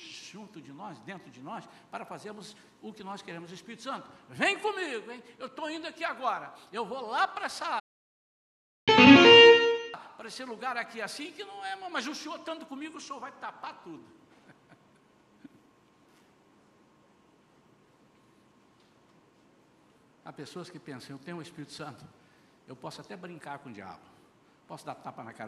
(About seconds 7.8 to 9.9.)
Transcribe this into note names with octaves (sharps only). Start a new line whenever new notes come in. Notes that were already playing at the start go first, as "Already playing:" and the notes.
A4
B3
C#4
F4
A#4